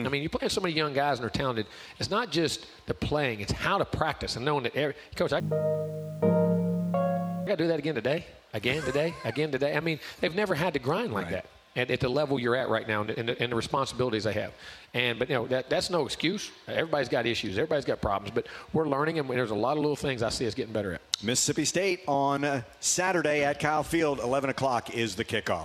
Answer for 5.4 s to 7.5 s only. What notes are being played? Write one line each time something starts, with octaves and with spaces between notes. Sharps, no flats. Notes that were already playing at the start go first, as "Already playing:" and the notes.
Already playing: G#2 D#3 G#3
A#4 D#5
G#2 F3 G#3 A#4 D#5
C#5 F5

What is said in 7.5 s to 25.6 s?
got to do that again today, again today, again today. I mean, they've never had to grind like that. at, at the level you're at right now and, and, the, and the responsibilities they have. And but you know that that's no excuse. Everybody's got issues. Everybody's got problems. But we're learning, and there's a lot of little things I see us getting better at. Mississippi State on Saturday at Kyle Field, 11 o'clock is the kickoff.